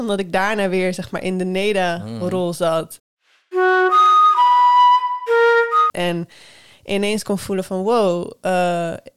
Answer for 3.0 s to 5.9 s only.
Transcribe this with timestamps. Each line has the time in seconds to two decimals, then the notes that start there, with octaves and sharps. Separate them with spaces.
3.53 F#4
3.91 D#6
4.37 B5
5.28 A#4
5.72 D#6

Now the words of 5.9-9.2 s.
En ineens kon voelen van... wow, eh,